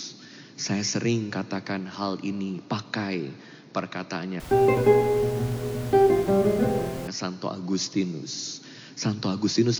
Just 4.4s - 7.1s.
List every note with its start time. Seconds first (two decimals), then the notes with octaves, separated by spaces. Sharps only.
4.51 B2 G4
4.68 B2 C5
4.77 B4
4.86 B2 G#4
5.04 B2
5.22 B2
5.39 B2
5.57 B2
5.74 B2
5.92 C3 G4
6.10 F3 F4
6.27 C3 G3
6.45 F3 G#3
6.59 B3
6.62 C3 C4
6.80 F3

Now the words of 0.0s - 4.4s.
Saya sering katakan hal ini pakai perkataannya